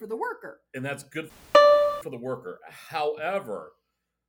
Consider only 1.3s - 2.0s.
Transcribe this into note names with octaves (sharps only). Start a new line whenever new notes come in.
D5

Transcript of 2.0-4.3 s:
for the worker. However,